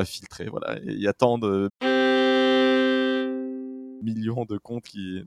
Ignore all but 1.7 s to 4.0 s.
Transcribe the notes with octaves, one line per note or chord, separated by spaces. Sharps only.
C4 G4